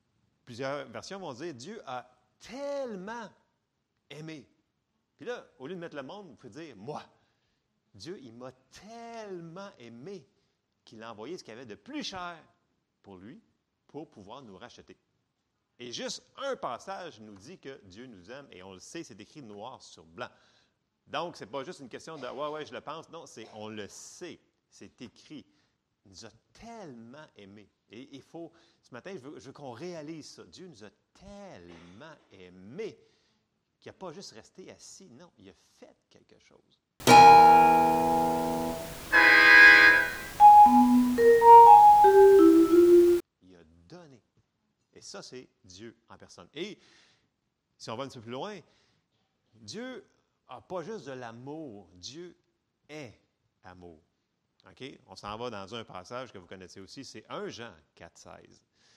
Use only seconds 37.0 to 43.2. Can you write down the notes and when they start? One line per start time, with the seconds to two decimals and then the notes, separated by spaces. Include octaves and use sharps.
37.07 E2 A#4 G#5
39.14 D#4 E4 G#4 B4 C5 G#5
40.40 G#5
40.66 B3
41.18 A#4
41.41 A#5
41.66 G#5
42.04 G4
42.39 E4
42.72 F4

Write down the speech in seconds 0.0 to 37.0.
Plusieurs versions vont dire Dieu a tellement aimé. Puis là, au lieu de mettre le monde, vous pouvez dire moi. Dieu, il m'a tellement aimé qu'il a envoyé ce qu'il avait de plus cher pour lui pour pouvoir nous racheter. Et juste un passage nous dit que Dieu nous aime et on le sait, c'est écrit noir sur blanc. Donc, ce n'est pas juste une question de ouais, ouais, je le pense. Non, c'est on le sait, c'est écrit. Il nous a tellement aimés. Et il faut, ce matin, je veux, qu'on réalise ça. Dieu nous a tellement aimés qu'il n'a pas juste resté assis. Non, il a fait quelque chose.